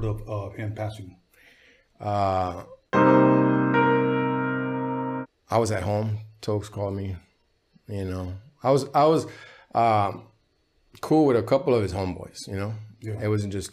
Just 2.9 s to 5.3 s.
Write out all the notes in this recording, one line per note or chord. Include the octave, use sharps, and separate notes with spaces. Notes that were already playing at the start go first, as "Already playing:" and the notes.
C3 G3 A#3 D#4 C5
A#4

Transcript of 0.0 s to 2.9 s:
of uh, him passing? Uh,